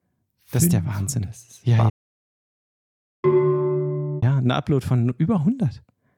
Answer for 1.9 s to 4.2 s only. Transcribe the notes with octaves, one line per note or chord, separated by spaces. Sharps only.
D3 F#4